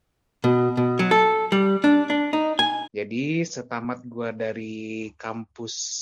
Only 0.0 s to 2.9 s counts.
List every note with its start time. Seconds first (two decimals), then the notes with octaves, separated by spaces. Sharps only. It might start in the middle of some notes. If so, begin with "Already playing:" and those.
0.44 B2
0.77 B2
0.99 F#3
1.11 A4
1.52 G3
1.84 D4
2.10 D4
2.33 D#4
2.59 G#5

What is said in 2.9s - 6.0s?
Jadi setamat gua dari kampus